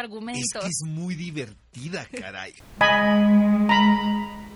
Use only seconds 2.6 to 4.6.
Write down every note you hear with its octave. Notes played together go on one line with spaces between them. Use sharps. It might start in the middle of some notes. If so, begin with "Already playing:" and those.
G#3 D#5 G#5 B5
A#5 B5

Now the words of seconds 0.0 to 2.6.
argumentos. Es que es muy divertida, caray.